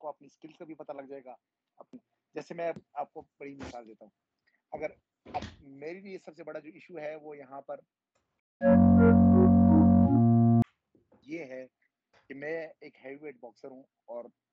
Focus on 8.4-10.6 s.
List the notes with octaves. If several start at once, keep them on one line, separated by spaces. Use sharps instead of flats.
F#2 F#3 A#3 C#5
A#4
F#4
D#4
A#2 A#3 C#4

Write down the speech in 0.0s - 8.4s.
کو اپنی اسکل کا بھی پتہ لگ جائے گا۔ اپنی جیسے میں آپ کو بڑی مثال دیتا ہوں۔ اگر اب میری لیے سب سے بڑا جو ایشو ہے وہ یہاں پر